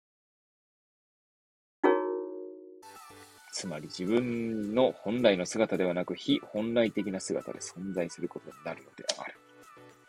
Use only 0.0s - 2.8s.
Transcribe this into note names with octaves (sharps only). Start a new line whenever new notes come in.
D#4 E4 F#4 G#4 A#4 C#5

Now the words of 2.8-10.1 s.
つまり自分の本来の姿ではなく、非本来的な姿で存在することになるのである。